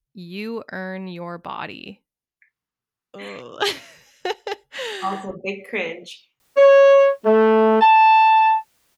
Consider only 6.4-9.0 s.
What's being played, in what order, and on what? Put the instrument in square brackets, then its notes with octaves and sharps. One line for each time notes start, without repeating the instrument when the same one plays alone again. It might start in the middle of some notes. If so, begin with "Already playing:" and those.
[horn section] C#5
A3
A5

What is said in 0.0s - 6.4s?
you earn your body. Oh also big cringe.